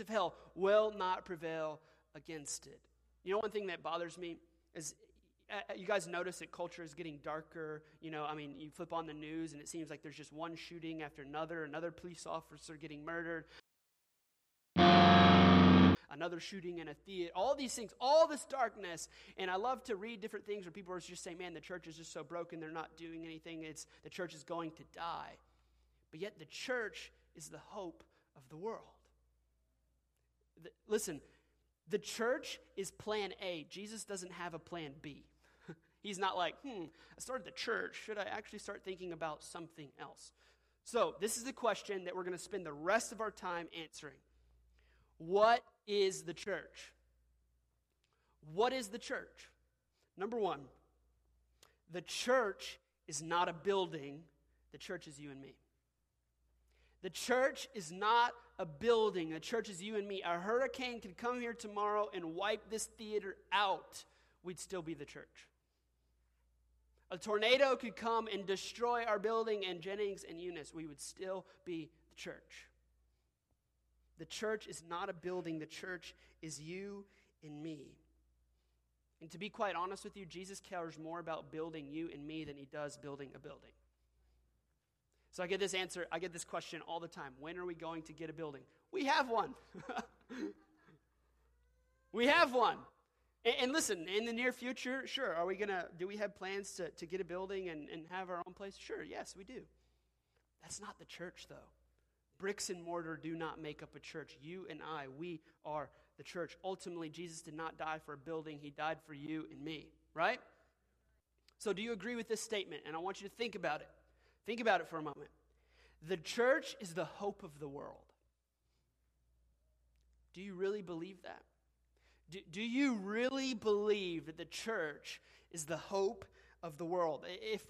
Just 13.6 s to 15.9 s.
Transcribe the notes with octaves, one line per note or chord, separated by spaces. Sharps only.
F#2 F4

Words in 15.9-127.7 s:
another shooting in a theater, all these things, all this darkness. And I love to read different things where people are just saying, man, the church is just so broken, they're not doing anything, it's, the church is going to die. But yet the church is the hope of the world. The, listen, the church is plan A. Jesus doesn't have a plan B. He's not like, hmm, I started the church. Should I actually start thinking about something else? So, this is the question that we're going to spend the rest of our time answering. What is the church? What is the church? Number one, the church is not a building, the church is you and me. The church is not a building, the church is you and me. A hurricane could come here tomorrow and wipe this theater out, we'd still be the church. A tornado could come and destroy our building and Jennings and Eunice. We would still be the church. The church is not a building, the church is you and me. And to be quite honest with you, Jesus cares more about building you and me than he does building a building. So I get this answer, I get this question all the time. When are we going to get a building? We have one. we have one. And, and, listen, in the near future, sure, are we going to, do we have plans to, to get a building and, and have our own place? Sure, yes, we do. That's not the church, though. Bricks and mortar do not make up a church. You and I, we are the church. Ultimately, Jesus did not die for a building, He died for you and me, right? So, do you agree with this statement? And I want you to think about it. Think about it for a moment. The church is the hope of the world. Do you really believe that? Do, do you really believe that the church is the hope of the world? If